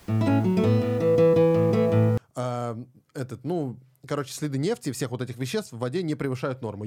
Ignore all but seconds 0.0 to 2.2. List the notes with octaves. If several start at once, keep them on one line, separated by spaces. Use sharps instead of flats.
A2
E4
A2 C#4
F#3
A3
A2 B3
A2
E3
E3
E3
A2
E3 A3
A2